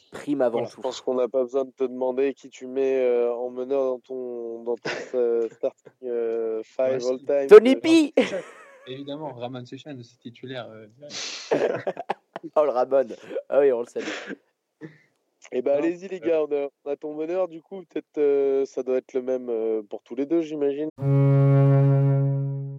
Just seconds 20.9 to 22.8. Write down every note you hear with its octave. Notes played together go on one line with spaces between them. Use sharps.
C#3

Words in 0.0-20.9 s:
Prime avant Je pense qu'on n'a pas besoin de te demander qui tu mets en meneur dans ton, dans ton starting five all-time. Tony P Évidemment, Raman Sechan, c'est titulaire. oh, le Ramon. Ah oui, on le salue. Eh ben, allez-y, les gars, on a, ton bonheur, du coup, peut-être euh, ça doit être le même euh, pour tous les deux, j'imagine.